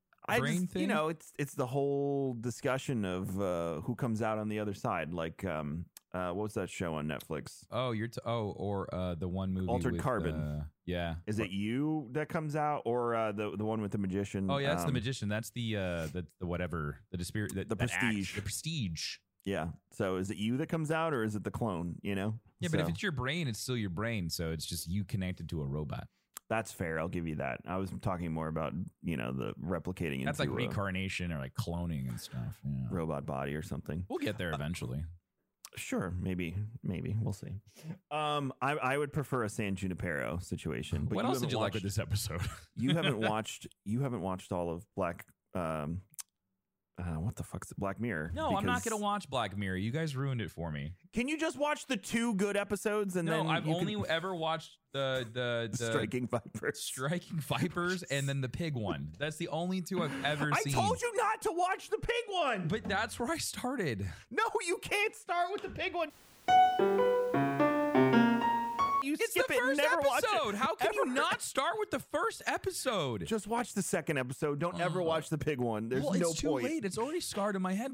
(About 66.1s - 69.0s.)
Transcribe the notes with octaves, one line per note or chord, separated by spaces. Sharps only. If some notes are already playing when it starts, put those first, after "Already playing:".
F#5
G3
B4
C#3
D4
C3
A#3
A#5
C#6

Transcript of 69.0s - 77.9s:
You It's skip the it. first never watch it. episode. How can you not start with the first episode? Just watch the second episode. Don't ever watch the pig one. There's Uh, well, no it's too point. late. It's already scarred in my head.